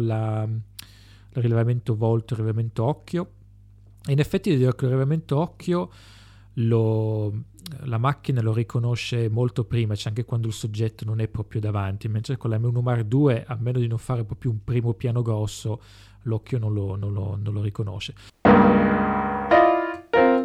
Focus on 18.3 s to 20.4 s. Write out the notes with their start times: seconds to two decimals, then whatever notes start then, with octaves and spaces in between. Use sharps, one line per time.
18.45 C#2 G2 C#3 A#3
19.51 E4 F4 D5 D#5
20.13 C4 F4 A#4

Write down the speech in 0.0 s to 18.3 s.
la, il rilevamento volto, il rilevamento occhio. E in effetti il rilevamento occhio lo, la macchina lo riconosce molto prima, c'è anche quando il soggetto non è proprio davanti, mentre con la M1 Mark II, a meno di non fare proprio un primo piano grosso, l'occhio non lo, non lo, non lo riconosce.